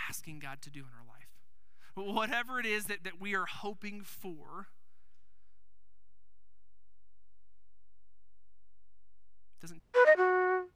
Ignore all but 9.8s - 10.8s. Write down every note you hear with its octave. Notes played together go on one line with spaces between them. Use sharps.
B4
D#5
F#4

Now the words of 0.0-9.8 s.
asking God to do in our life, whatever it is that, that we are hoping for. doesn't